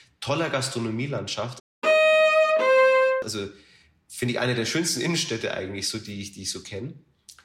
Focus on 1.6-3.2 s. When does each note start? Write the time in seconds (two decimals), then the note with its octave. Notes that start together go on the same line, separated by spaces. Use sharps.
1.83 D#5
2.59 C5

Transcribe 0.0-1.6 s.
toller Gastronomielandschaft.